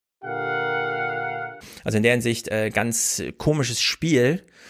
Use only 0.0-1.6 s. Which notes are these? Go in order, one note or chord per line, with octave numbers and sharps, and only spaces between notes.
A#2 D3 G4 A#4 F5 F#5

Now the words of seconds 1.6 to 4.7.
Also in der Hinsicht äh, ganz komisches Spiel.